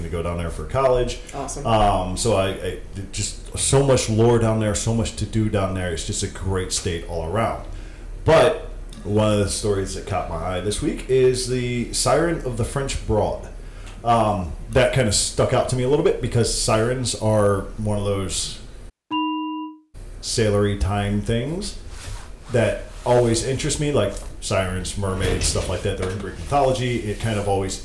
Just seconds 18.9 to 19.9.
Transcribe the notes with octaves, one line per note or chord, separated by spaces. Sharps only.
D#4 B5 F7